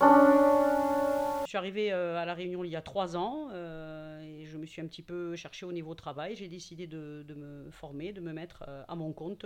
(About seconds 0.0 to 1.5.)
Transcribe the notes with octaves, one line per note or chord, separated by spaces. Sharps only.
C#4 D4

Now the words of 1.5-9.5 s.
suis arrivée euh, à La Réunion il y a trois ans euh, et je me suis un petit peu cherchée au niveau travail. J'ai décidé de, me former, de me mettre à mon compte